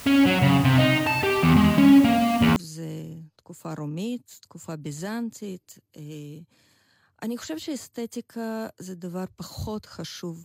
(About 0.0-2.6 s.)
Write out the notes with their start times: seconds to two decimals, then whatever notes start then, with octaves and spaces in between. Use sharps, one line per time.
0.07 C#4
0.26 F#3
0.42 C#3
0.64 C3
0.78 D#4
1.07 A5
1.23 G4
1.43 E2
1.57 G#3
1.78 C#4
2.04 A#3
2.42 E2